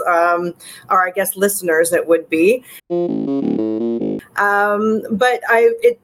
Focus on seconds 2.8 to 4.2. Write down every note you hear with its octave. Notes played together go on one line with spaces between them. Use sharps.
F3
A1
C#3
D1
A2
A#2
G#1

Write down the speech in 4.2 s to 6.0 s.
Um, but I, it,